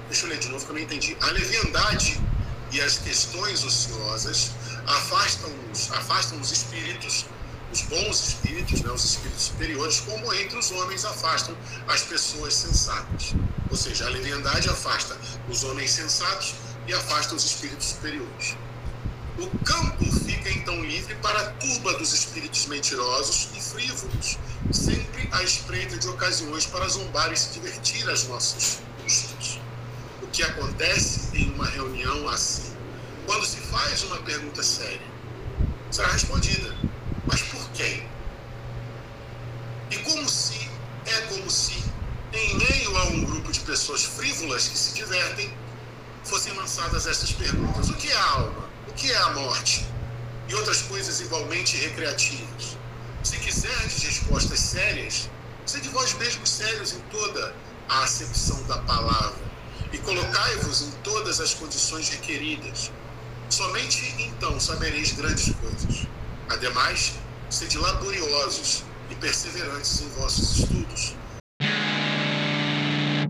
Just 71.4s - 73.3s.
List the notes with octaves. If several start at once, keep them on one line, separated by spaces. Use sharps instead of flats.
D3 G#3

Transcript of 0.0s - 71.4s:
deixa eu ler de novo que eu não entendi. A leviandade e as questões ociosas afastam os, afastam os espíritos, os bons espíritos, né, os espíritos superiores, como entre os homens afastam as pessoas sensatas. Ou seja, a leviandade afasta os homens sensatos e afasta os espíritos superiores. O campo fica então livre para a turba dos espíritos mentirosos e frívolos, sempre à espreita de ocasiões para zombar e se divertir às nossas custos. O que acontece em uma reunião assim? Quando se faz uma pergunta séria, será respondida. Mas por quem? E como se, é como se, em meio a um grupo de pessoas frívolas que se divertem, fossem lançadas estas perguntas: o que é a alma? Que é a morte? E outras coisas igualmente recreativas. Se quiserdes respostas sérias, sede vós mesmos sérios em toda a acepção da palavra e colocai-vos em todas as condições requeridas. Somente então sabereis grandes coisas. Ademais, sede laboriosos e perseverantes em vossos estudos,